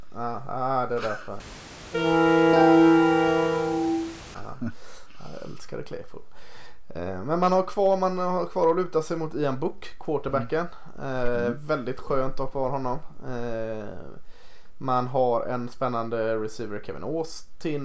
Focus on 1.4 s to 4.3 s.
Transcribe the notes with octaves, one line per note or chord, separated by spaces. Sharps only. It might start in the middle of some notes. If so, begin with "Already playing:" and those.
E3 A#4
E4 G5